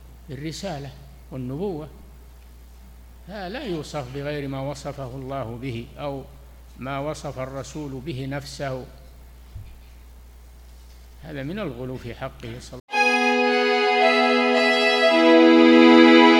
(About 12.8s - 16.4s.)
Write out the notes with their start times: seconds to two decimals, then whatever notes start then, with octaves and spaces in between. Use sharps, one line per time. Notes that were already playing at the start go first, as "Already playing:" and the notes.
12.92 B3 G#4 G#5
13.47 F#5
14.00 E5
14.54 E5
15.08 B3 E4 G#4